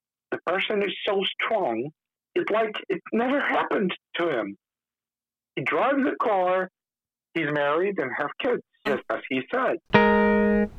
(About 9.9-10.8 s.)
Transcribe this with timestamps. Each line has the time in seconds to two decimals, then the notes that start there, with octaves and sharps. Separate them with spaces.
9.94 G#3 A#4